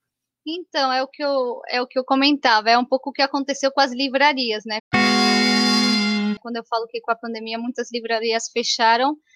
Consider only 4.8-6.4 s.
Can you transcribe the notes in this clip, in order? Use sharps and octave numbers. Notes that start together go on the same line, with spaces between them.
G#3 B3 F#4 F5